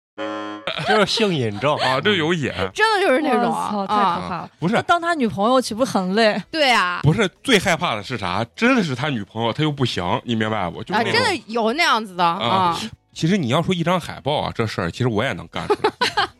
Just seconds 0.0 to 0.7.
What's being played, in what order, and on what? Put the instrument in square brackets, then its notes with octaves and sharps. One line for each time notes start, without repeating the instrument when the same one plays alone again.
[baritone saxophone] G#2 [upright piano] C#5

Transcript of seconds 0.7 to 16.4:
这是性瘾症啊，这有瘾。真的就是那种太可啊，怕了。不是当他女朋友岂不是很累？对啊，不是最害怕的是啥？真的是他女朋友，他又不行，你明白不？就是啊，真的有那样子的啊啊，其实你要说一张海报啊，这事儿其实我也能干出来。